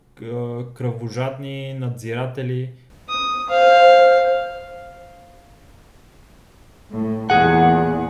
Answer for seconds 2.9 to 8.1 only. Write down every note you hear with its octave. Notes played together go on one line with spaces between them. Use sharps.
D#6
C5 F5
A2
E2 A#2 G#4 F#5